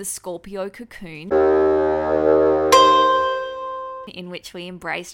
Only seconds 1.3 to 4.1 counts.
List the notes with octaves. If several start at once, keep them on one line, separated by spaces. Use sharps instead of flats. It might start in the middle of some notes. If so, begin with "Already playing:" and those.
D#2
C5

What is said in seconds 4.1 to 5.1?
in which we embrace